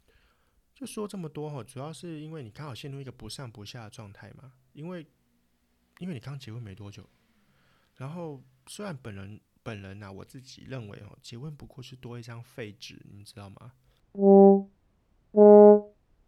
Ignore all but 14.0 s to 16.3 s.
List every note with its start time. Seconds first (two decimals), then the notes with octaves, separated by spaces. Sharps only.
14.18 G3
15.37 G#3